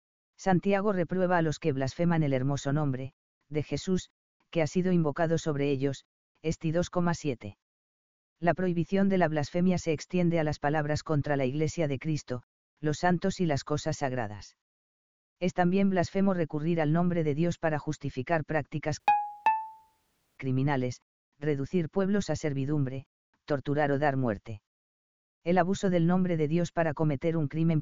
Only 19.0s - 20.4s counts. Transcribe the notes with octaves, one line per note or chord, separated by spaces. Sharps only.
G#5
A5